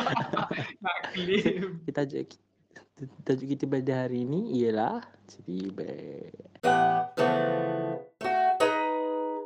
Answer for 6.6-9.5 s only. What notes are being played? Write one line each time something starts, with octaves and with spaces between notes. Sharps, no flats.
A2 E3 B3 G4 F#5
C#3 E3 F3 A3 B3
A3 F#4
D#4 G#4 B4 A#5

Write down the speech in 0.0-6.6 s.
Nak claim. Kita tajuk tajuk kita pada hari ini ialah Tiba.